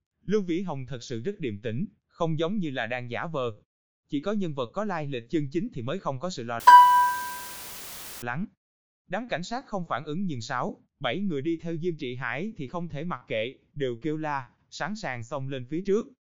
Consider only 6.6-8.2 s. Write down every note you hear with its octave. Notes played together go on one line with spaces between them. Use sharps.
B5 G6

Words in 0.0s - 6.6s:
Lưu Vĩ Hồng thật sự rất điềm tĩnh, không giống như là đang giả vờ. Chỉ có nhân vật có lai lịch chân chính thì mới không có sự lo